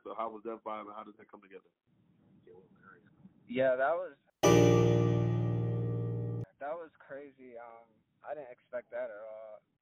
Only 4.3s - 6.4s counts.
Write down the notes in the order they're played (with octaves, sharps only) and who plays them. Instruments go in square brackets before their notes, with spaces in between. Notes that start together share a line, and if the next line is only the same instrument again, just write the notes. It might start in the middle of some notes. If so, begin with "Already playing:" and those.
[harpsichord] A#1 D#2 A#2 D4 B5